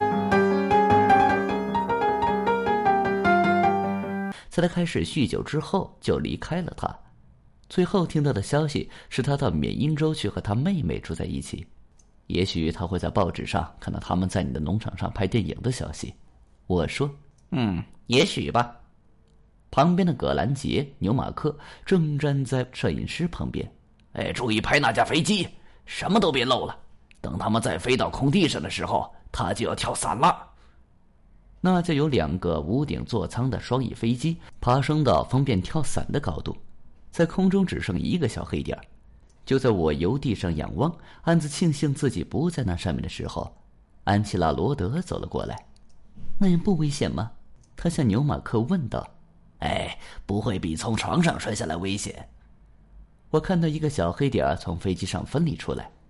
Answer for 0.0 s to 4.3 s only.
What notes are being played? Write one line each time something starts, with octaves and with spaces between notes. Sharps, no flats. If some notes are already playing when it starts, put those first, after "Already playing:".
Already playing: G#1 G#4 G#5
G2
G3 G4 G5
C#4
G3 G#4 G#5
G#1 G#4 G#5
C#4 G4 G5
G#5
G3 G4 G5
C2 G#4 G#5
G3
A#5
C2 A#4 A#5
G#4 G#5
C2
A#5
G3 G#4 G#5
C2 A#4 A#5
A#2 G#4 G#5
C2 G4 G5
G3 G4 G5
G2 F4 F5
G2 F4 F5
G2 G4 G5
G3
G3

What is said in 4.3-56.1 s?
在他开始酗酒之后就离开了他。最后听到的消息是他到缅因州去和他妹妹住在一起。也许他会在报纸上看到他们在你的农场上拍电影的消息。我说：“嗯，也许吧。”旁边的葛兰杰、牛马克正站在摄影师旁边。哎，注意拍那架飞机，什么都别漏了。等他们再飞到空地上的时候，他就要跳伞了。那就有两个屋顶座舱的双翼飞机爬升到方便跳伞的高度，在空中只剩一个小黑点就在我由地上仰望，暗自庆幸自己不在那上面的时候，安琪拉·罗德走了过来。那样不危险吗？他向牛马克问道。哎，不会比从床上摔下来危险。我看到一个小黑点从飞机上分离出来。